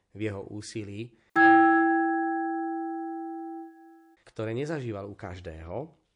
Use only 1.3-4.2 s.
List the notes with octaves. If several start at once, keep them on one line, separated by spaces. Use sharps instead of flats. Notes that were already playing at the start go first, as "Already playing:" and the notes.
E4 G5 E6 G#6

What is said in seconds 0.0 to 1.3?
v jeho úsilí,